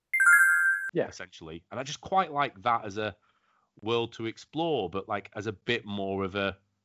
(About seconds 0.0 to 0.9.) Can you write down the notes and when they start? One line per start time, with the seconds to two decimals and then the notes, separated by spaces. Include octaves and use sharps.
0.14 C7
0.20 G6
0.26 F6
0.33 G#6
0.39 G6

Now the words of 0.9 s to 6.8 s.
Yeah. essentially, and I just quite like that as a world to explore, but like as a bit more of a